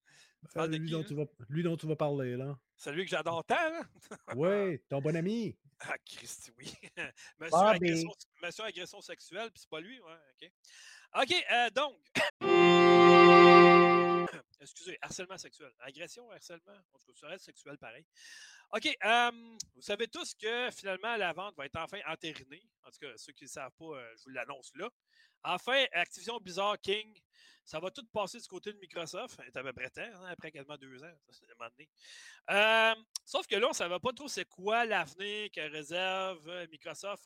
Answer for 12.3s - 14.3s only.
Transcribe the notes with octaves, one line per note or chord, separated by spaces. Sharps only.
F3 G4